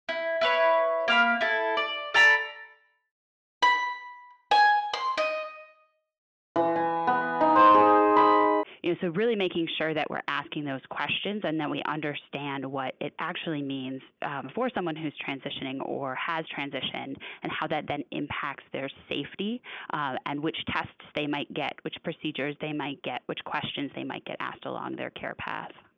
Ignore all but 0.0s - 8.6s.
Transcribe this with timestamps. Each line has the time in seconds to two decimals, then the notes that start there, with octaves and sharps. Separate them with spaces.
0.09 E4
0.41 E4 B4 C#5
1.08 A#3 F5 B5
1.41 E4 A4
1.77 D5
2.14 A4 D5 A#5 B5
3.62 B5
4.51 G#5
4.94 C6
5.18 D#5
6.56 E3
6.76 G#5
7.07 B3
7.41 D#4
7.56 C5
7.74 G#4
8.16 B5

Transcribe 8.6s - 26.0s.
you know, so really making sure that we're asking those questions and that we understand what it actually means um, for someone who's transitioning or has transitioned, and how that then impacts their safety uh, and which tests they might get, which procedures they might get, which questions they might get asked along their care path.